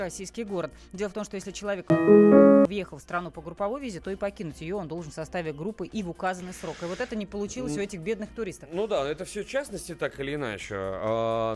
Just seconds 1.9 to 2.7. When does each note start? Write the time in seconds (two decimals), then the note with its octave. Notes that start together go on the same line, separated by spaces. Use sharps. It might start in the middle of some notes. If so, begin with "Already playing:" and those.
Already playing: E3 D#5
2.07 G#3
2.32 C#4